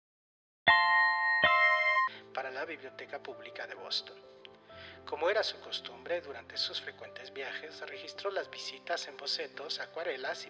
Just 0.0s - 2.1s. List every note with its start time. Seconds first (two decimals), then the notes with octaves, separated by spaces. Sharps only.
0.68 F5 A5 C6 A#6
1.44 D#5 F5 C6 E6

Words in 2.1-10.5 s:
para la Biblioteca Pública de Boston. Como era su costumbre, durante sus frecuentes viajes registró las visitas en bocetos, acuarelas y